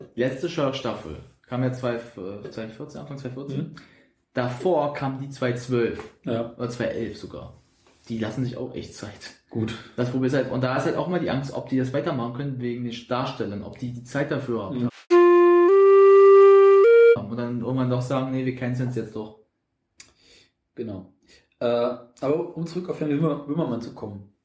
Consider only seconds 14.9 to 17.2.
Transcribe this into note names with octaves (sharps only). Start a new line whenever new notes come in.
F4
G4
A#4